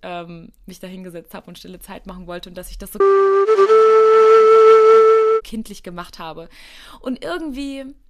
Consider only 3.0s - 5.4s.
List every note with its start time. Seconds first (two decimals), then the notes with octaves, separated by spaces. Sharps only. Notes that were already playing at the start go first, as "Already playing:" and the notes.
Already playing: G4
3.46 A4
3.56 G4
3.68 A4